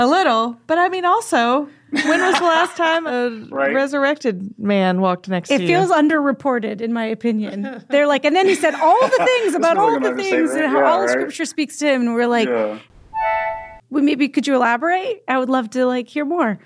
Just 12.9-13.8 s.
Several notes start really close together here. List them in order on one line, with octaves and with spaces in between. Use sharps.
A5 F#5 E5